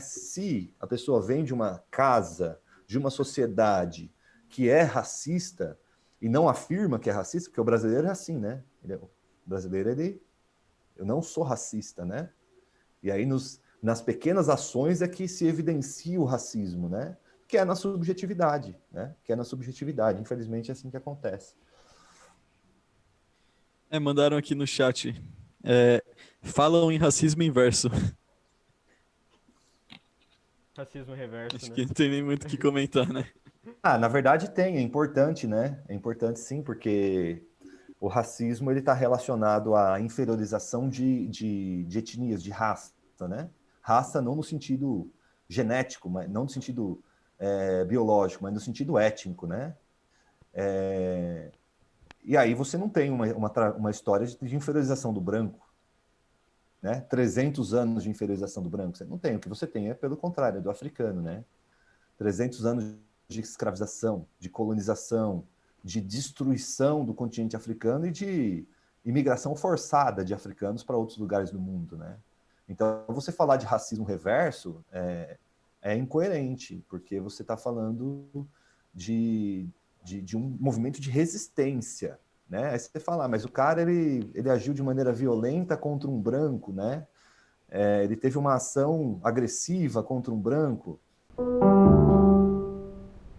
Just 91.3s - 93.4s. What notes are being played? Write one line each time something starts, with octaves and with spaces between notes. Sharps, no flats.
B3
G3
D2
G3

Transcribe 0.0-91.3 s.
Se a pessoa vem de uma casa, de uma sociedade que é racista, e não afirma que é racista, porque o brasileiro é assim, né? Ele é, o brasileiro, ele. Eu não sou racista, né? E aí, nos, nas pequenas ações é que se evidencia o racismo, né? Que é na subjetividade, né? Que é na subjetividade. Infelizmente, é assim que acontece. É, mandaram aqui no chat. É, falam em racismo inverso. Racismo reverso. Acho né? que não tem nem muito o que comentar, né? Ah, na verdade tem, é importante, né? É importante sim, porque o racismo ele está relacionado à inferiorização de, de, de, etnias, de raça, né? Raça não no sentido genético, mas não no sentido é, biológico, mas no sentido étnico, né? É, e aí você não tem uma, uma, uma história de, de inferiorização do branco, né? 300 anos de inferiorização do branco, você não tem. O que você tem é, pelo contrário, é do africano, né? 300 anos de escravização, de colonização, de destruição do continente africano e de imigração forçada de africanos para outros lugares do mundo, né? Então, você falar de racismo reverso é, é incoerente, porque você está falando de, de, de, um movimento de resistência, né? Aí você fala, ah, mas o cara ele, ele agiu de maneira violenta contra um branco, né? É, ele teve uma ação agressiva contra um branco.